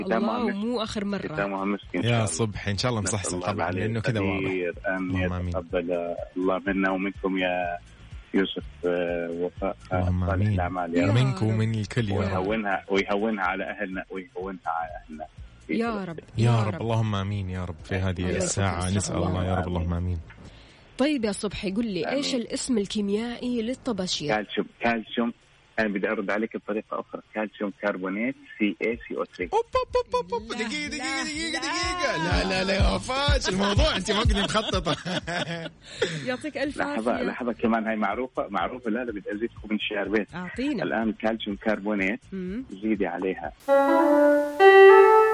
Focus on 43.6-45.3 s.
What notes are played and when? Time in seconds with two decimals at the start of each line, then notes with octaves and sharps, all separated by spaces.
43.68 C#4
43.88 E4
43.99 D4
44.60 G4
44.90 A4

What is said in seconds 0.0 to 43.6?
الله. ومو إن شاء يا صبحي إن شاء الله الله طبعا لأنه كذا واضح. أن. يتقبل الله منا ومنكم يا يوسف آه، وفاء. الأعمال يا منك. ومن الكل يا رب. ويهونها ويهونها على أهلنا ويهونها على أهلنا. يا رب يا رب. اللهم آمين يا رب في هذه. الساعة. نسأل الله يا رب اللهم آمين. طيب يا صبحي قل لي. إيش الاسم الكيميائي للطباشير؟ كالسيوم كالسيوم. أنا بدي أرد عليك بطريقة أخرى. كالسيوم كربونات سي اي سي أو 3 أوب أوب أوب أوب لا، دقيقة لا، دقيقة دقيقة لا. دقيقة. لا لا لا يا وفاء إيش الموضوع أنت ما كنت مخططة. يعطيك ألف لحظة عافية. لحظة كمان. هاي معروفة معروفة. لا لا بدي ازيدكم من شعر بيت. أعطينا الآن كالسيوم كربونات. زيدي عليها.